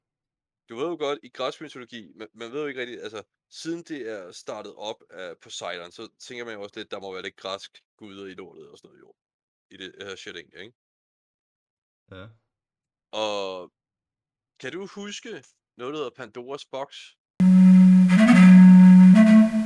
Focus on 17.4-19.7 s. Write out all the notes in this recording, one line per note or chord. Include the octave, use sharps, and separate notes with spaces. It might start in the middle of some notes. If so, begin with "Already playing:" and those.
Already playing: F#3
F#3
A3
B3
F#3
A3
A3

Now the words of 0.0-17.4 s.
Du ved jo godt, i græsk mytologi, man, man ved jo ikke rigtigt, altså, siden det er startet op af Poseidon, så tænker man jo også lidt, der må være lidt græsk guder i lortet og sådan noget, jo. I det her shit, ikke? ja, Og kan du huske noget, der hedder Pandoras Box?